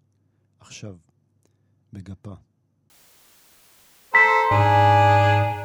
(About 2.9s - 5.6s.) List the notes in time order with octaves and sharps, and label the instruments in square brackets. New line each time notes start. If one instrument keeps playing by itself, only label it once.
[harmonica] A4 C5 [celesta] A#5 B6
[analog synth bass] G#2 [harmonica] D4 G#4